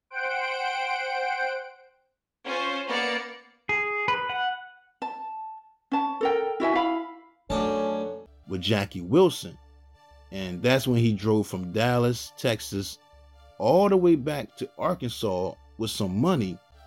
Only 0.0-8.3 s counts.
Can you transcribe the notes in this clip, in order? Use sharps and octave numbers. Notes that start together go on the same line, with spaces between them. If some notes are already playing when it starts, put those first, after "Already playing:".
C5 F#5 G5 D7
C#4 F4 C5
A#3 B3 D5 C#7
G#4
B4
F#5
A5
C#4 A5
A4 A#4 G5
E4 F#4 E5 G#5
E4 F5 B5
F#2 A3 C#4 D4 A4 A5